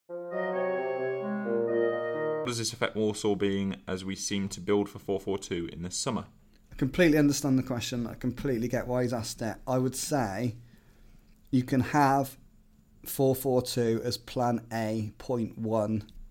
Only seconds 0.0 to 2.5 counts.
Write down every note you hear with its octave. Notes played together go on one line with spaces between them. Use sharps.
F3
F#3 D#5
C3 C#5
C3
C3
G#3
A#2
A#2 D#5
A#2
D#3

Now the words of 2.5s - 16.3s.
does this affect Walsall being as we seem to build for four four two in the summer? I completely understand the question. I completely get why he's asked it. I would say you can have 442 as plan A point one